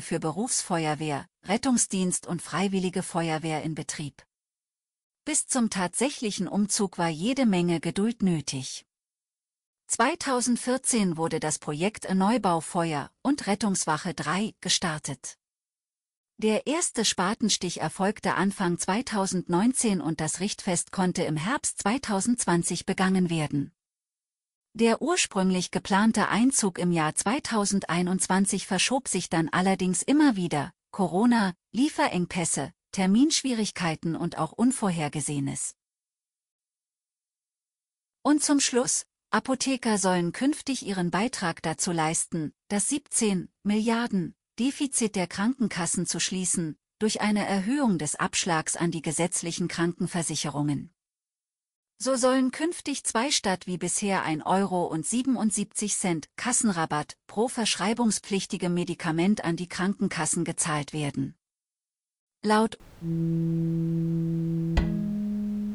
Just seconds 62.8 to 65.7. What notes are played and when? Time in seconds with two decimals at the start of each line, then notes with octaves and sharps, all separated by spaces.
63.03 E3
64.77 G#3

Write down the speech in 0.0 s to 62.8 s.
für Berufsfeuerwehr, Rettungsdienst und Freiwillige Feuerwehr in Betrieb. Bis zum tatsächlichen Umzug war jede Menge Geduld nötig. 2014 wurde das Projekt Neubau Feuer- und Rettungswache 3 gestartet. Der erste Spatenstich erfolgte Anfang 2019 und das Richtfest konnte im Herbst 2020 begangen werden. Der ursprünglich geplante Einzug im Jahr 2021 verschob sich dann allerdings immer wieder, Corona, Lieferengpässe, Terminschwierigkeiten und auch Unvorhergesehenes. Und zum Schluss, Apotheker sollen künftig ihren Beitrag dazu leisten, das 17 Milliarden Defizit der Krankenkassen zu schließen, durch eine Erhöhung des Abschlags an die gesetzlichen Krankenversicherungen. So sollen künftig zwei statt wie bisher 1 Euro und 77 Cent Kassenrabatt pro verschreibungspflichtigem Medikament an die Krankenkassen gezahlt werden. Laut